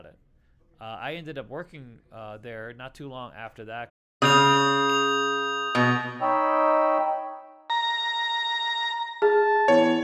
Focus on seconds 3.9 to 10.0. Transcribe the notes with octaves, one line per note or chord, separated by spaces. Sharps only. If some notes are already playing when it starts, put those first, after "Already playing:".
C#3 D#6 G6 F7
F7
B2
D#4 C#5 D#5 G5 B5 E6
A#5
G#4 A5
E2 C#5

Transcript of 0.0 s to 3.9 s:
it. Uh, I ended up working uh, there not too long after that